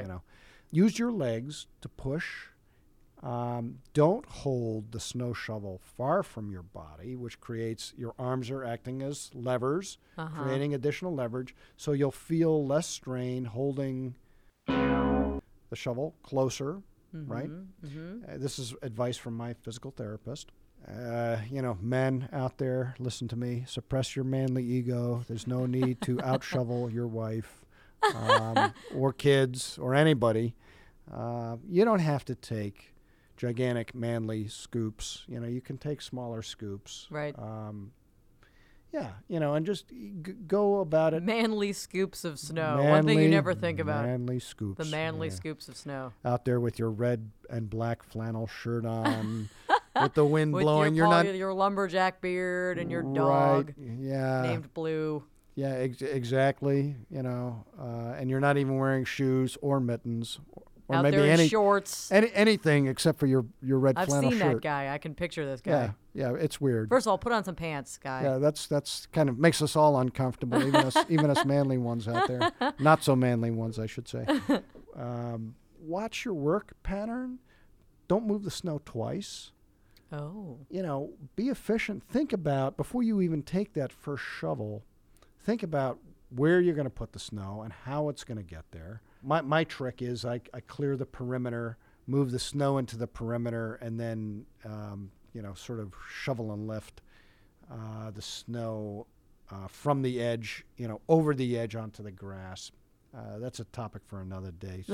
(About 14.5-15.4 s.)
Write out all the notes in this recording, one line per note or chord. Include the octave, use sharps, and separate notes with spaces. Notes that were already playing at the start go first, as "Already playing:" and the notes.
C#2 C4 B4